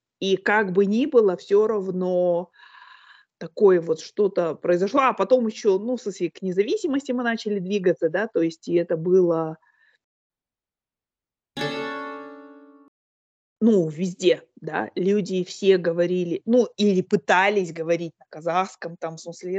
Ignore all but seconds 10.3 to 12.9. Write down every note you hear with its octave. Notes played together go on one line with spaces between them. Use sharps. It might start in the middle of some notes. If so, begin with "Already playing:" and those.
C#4 D4 A4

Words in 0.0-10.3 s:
И как бы ни было, все равно такое вот что-то произошло. А потом еще, ну, смысле, к независимости мы начали двигаться, да, то есть и это было